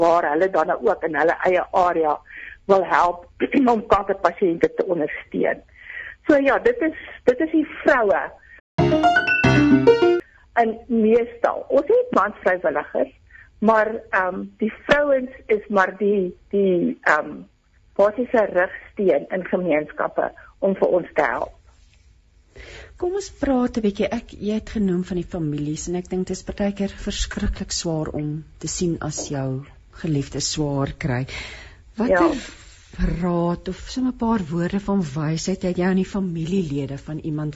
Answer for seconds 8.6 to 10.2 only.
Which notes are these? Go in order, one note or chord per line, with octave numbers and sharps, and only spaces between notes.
C#2
D#4
F5
F#6
E7
C2
D4
C3
A#4
F4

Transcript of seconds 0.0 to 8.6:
waar hulle dan nou ook in hulle eie area wil help om kankerpasiënte te ondersteun. So ja, dit is dit is die vroue